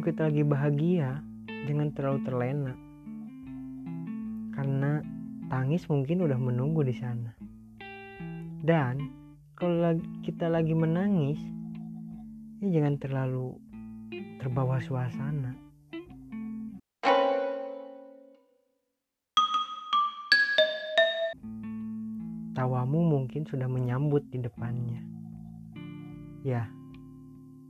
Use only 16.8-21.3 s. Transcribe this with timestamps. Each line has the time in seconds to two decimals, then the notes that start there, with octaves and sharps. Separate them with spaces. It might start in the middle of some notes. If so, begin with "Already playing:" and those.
17.03 A#3 C4 C#4 B4
19.37 D#6
19.54 D#6
19.93 D6
20.32 G#6
20.58 D#5
20.98 E5